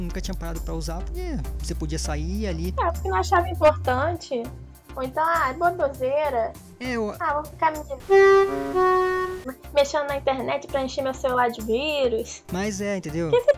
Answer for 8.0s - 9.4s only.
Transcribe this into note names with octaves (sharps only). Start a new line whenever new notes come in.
G4
C#3
F#4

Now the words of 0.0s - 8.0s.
nunca tinha parado pra usar, porque você podia sair ali. É, porque não achava importante. Ou então, ah, é baboseira. É, eu... Ah, vou ficar